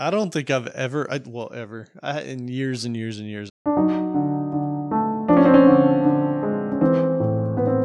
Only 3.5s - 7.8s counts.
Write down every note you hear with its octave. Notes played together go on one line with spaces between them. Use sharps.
D4
F#3 D#4
D3
D3
A3
F3 D4
C#4
C4
C#4
D3
D3
G#3
C#4
E3 C4
A2
A2 B3
C4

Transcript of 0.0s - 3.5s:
I don't think I've ever, I, well, ever I, in years and years and years.